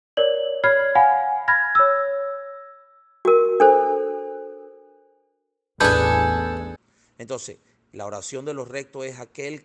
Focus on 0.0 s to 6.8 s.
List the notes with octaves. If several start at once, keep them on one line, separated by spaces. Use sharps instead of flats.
A#4 C#5 D5 F#7
C#5 B5 F6 G#6 C7
F5 F#5 G#5 B5
B5 F6 G#6 A#6
C#5 E6
F#4 A#4
D4 A4 C5
A1 E2 D4 G#4 A4 B4 G#5 G6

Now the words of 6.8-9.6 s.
Entonces, la oración de los rectos es aquel